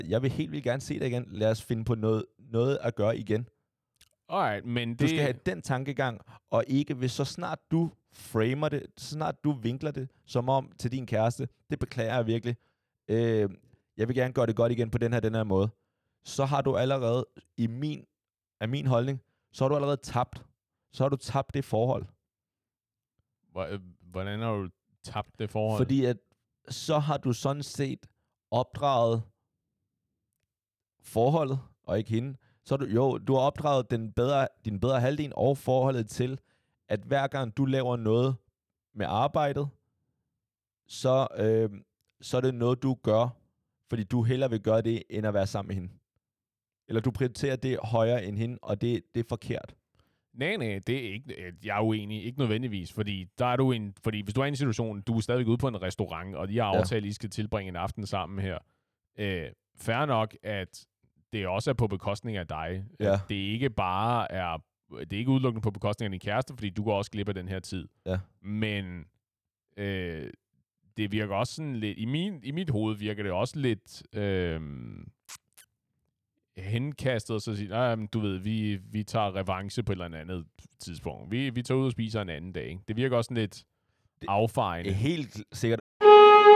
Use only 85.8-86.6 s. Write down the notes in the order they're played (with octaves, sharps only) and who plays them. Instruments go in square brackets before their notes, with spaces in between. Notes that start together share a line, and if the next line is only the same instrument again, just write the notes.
[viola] G#4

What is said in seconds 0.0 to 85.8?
Jeg vil helt vildt gerne se det igen. Lad os finde på noget, noget at gøre igen. Alright, men det... Du skal have den tankegang, og ikke hvis så snart du framer det, så snart du vinkler det, som om til din kæreste, det beklager jeg virkelig. Øh, jeg vil gerne gøre det godt igen på den her, den her måde. Så har du allerede, i min, af min holdning, så har du allerede tabt. Så har du tabt det forhold. Øh, Hvordan har du tabt det forhold? Fordi at, så har du sådan set opdraget forholdet, og ikke hende. Så du, jo, du har opdraget den bedre, din bedre halvdel og forholdet til, at hver gang du laver noget med arbejdet, så, øh, så er det noget, du gør, fordi du hellere vil gøre det, end at være sammen med hende. Eller du prioriterer det højere end hende, og det, det er forkert. Nej, nej, det er ikke, øh, jeg er uenig. Ikke nødvendigvis, fordi der er du en, fordi hvis du er i en situation, du er stadigvæk ude på en restaurant, og de har Ja. aftalt, at I skal tilbringe en aften sammen her. Øh, fair nok, at det også er på bekostning af dig. Ja. Det ikke bare er, det er ikke udelukkende på bekostning af din kæreste, fordi du går også glip af den her tid. Ja. Men øh, det virker også sådan lidt, i, min, i mit hoved virker det også lidt, øh, henkastet og så sige, nej, men du ved, vi, vi tager revanche på et eller andet tidspunkt. Vi, vi tager ud og spiser en anden dag. Ikke? Det virker også sådan lidt affejende. Helt sikkert.